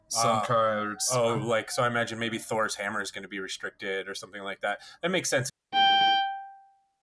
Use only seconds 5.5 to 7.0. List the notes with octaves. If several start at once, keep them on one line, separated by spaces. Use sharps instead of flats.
G5